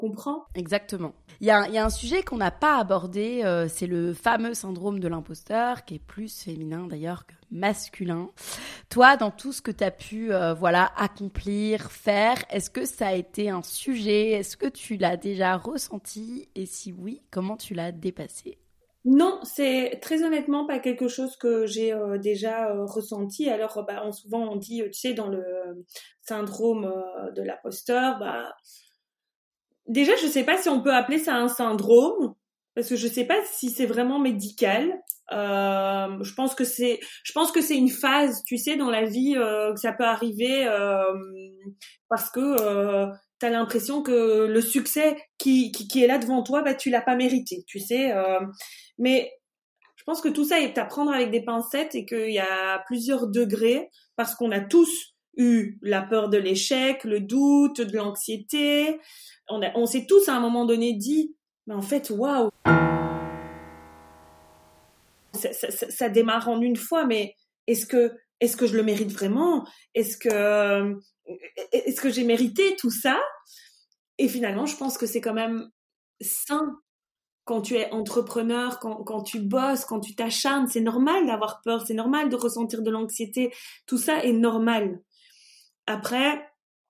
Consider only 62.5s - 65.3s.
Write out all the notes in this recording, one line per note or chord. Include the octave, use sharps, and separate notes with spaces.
D#2 E3 F6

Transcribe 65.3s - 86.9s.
ça, ça, ça, démarre en une fois, mais est-ce que est-ce que je le mérite vraiment? Est-ce que est-ce que j'ai mérité tout ça? Et finalement, je pense que c'est quand même sain quand tu es entrepreneur, quand, quand tu bosses, quand tu t'acharnes, c'est normal d'avoir peur, c'est normal de ressentir de l'anxiété, tout ça est normal. Après,